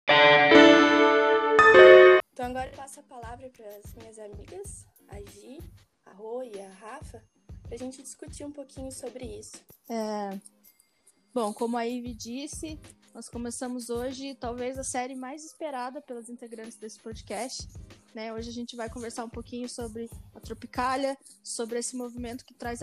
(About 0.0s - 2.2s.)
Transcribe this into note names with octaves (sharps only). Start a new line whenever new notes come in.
D5 F#5
D4 E4 A4
D#6 A6
F#4 C5 D#5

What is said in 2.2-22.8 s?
Então agora eu passo a palavra para as minhas amigas, a Gi, a Rô e a Rafa, para a gente discutir um pouquinho sobre isso. É... Bom, como a Ivy disse, nós começamos hoje talvez a série mais esperada pelos integrantes desse podcast. Né? Hoje a gente vai conversar um pouquinho sobre a Tropicália, sobre esse movimento que traz